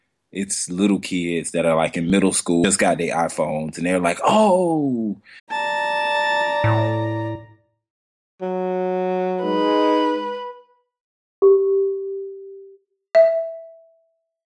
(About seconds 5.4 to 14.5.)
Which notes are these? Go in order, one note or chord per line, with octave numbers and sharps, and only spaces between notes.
D5 A5 A#5
A2
F#3
G#3 D#4 B4
G4
E5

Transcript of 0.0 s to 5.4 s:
it's little kids that are like in middle school, just got their iPhones, and they're like, "Oh,